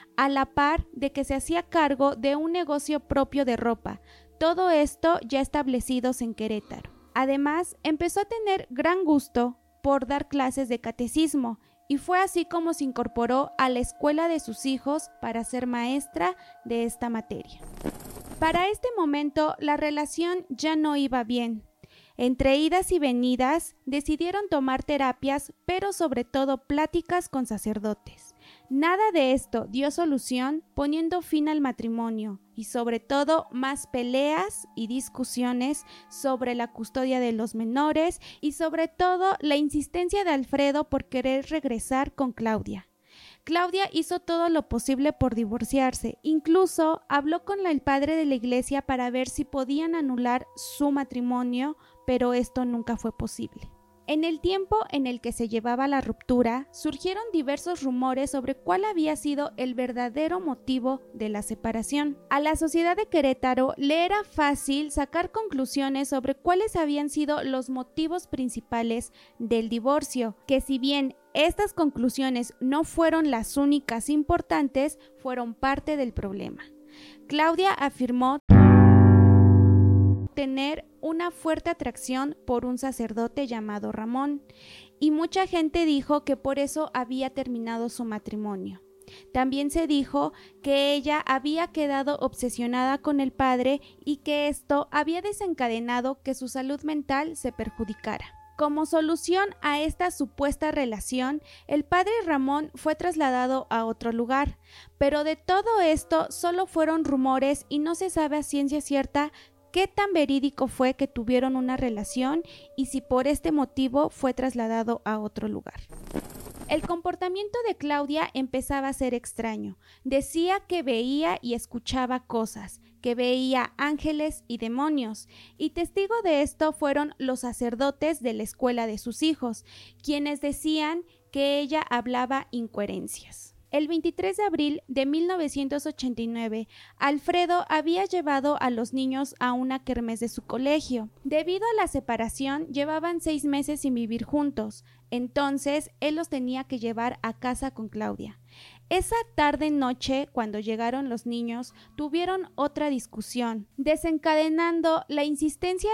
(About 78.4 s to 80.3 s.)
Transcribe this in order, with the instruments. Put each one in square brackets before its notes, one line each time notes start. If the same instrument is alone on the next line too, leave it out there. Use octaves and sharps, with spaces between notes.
[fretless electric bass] G2 B2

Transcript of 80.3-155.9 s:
tener una fuerte atracción por un sacerdote llamado Ramón, y mucha gente dijo que por eso había terminado su matrimonio. También se dijo que ella había quedado obsesionada con el padre y que esto había desencadenado que su salud mental se perjudicara. Como solución a esta supuesta relación, el padre Ramón fue trasladado a otro lugar, pero de todo esto solo fueron rumores y no se sabe a ciencia cierta qué tan verídico fue que tuvieron una relación y si por este motivo fue trasladado a otro lugar. El comportamiento de Claudia empezaba a ser extraño. Decía que veía y escuchaba cosas, que veía ángeles y demonios, y testigo de esto fueron los sacerdotes de la escuela de sus hijos, quienes decían que ella hablaba incoherencias. El 23 de abril de 1989, Alfredo había llevado a los niños a una kermés de su colegio. Debido a la separación, llevaban seis meses sin vivir juntos, entonces él los tenía que llevar a casa con Claudia. Esa tarde noche, cuando llegaron los niños, tuvieron otra discusión, desencadenando la insistencia